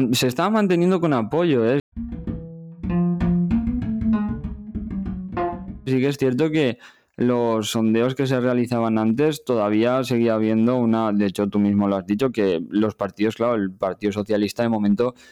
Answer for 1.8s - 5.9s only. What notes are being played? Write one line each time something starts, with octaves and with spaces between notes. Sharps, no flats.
A#3
E3
E3
F#3
F3
F3
A#3
B3
A3
A3
G#3
D3
G#3
G#3
G3
F#3
E3
F3
F#3
G#3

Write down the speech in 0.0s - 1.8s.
se estaba manteniendo con apoyo, ¿eh?